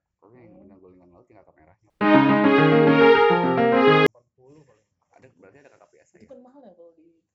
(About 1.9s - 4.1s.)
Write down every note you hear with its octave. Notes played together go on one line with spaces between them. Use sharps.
G#3 D#4
C#3
G#3
C#4 G#4
D#3
A#3
C#4 A#4
G#4
G#4
F3
C3
A#3
C4 G#4
D#3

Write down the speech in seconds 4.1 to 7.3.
80 paling. Ada berarti ada kakap biasa itu ya. kan mahal ya kalau di